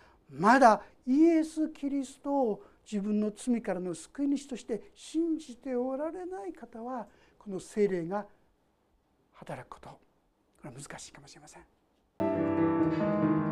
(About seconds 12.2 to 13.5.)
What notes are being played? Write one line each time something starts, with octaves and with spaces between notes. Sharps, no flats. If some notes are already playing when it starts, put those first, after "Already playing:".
Already playing: G2 G3 E4 E5
E3
E3
D#3
G#3
D#3